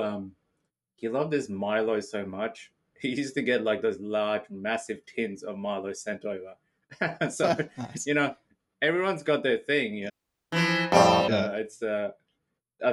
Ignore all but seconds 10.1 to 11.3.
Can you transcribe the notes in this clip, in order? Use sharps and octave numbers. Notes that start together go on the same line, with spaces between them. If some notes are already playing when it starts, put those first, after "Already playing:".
E3 F3
F2 A2 G3 C4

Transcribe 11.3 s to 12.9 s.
know, Yeah. it's. Uh, I